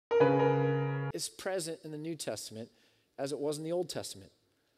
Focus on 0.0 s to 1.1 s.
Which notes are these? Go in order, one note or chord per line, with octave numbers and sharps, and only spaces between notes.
A#4
C#3 B4
A#4